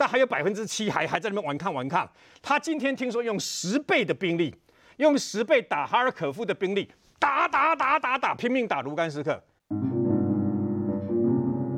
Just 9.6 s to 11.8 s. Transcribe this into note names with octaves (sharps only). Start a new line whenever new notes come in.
G#2
C3
A#2
G2
G#2
G#2
G2
A#2
C#3
C3
C#3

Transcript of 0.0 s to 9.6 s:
但还有百分之七还还在那边顽抗顽抗。他今天听说用十倍的兵力，用十倍打哈尔可夫的兵力，打打打打打，拼命打卢甘斯克。